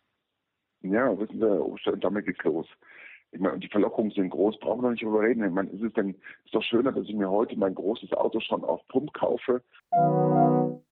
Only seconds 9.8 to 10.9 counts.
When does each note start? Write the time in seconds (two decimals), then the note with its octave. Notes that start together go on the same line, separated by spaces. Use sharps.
9.93 D#3 F#3 B3 F5
10.33 F5